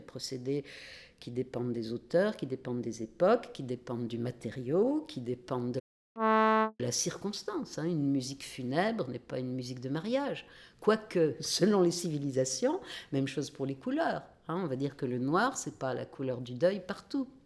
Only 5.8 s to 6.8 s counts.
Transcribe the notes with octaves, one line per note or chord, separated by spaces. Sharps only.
A3